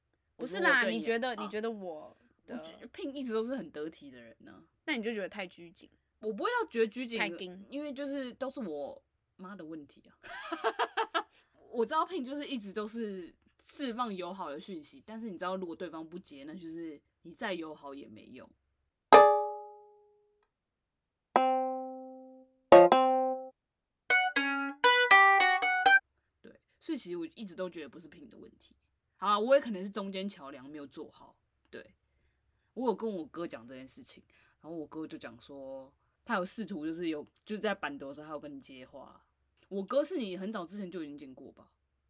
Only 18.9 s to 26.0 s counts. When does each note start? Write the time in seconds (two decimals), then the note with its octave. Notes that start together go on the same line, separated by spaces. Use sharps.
19.13 G#4 D5
21.36 C4
22.72 F3 C#5 D#5
22.92 C4
24.10 F#5
24.36 C#4
24.84 B4
25.11 G4
25.40 F#4
25.62 F#5
25.86 G5